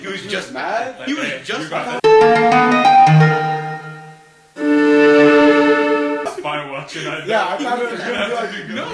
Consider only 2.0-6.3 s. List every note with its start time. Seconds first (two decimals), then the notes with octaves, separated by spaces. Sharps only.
2.04 A4
2.21 A#3
2.35 A#3
2.52 B3
2.72 D#5
2.85 G5
3.07 D#3
3.20 A#4
4.61 D4 A4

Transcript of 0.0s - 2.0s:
He was just mad? mad. He was Hey, just you got mad.